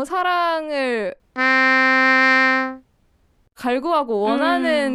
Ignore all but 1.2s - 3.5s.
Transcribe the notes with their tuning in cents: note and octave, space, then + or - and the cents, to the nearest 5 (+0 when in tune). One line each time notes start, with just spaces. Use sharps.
C4 +0